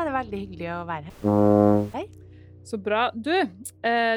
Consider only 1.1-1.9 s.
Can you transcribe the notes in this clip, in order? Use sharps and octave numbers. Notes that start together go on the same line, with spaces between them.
G#2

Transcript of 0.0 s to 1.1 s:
Det er veldig hyggelig å være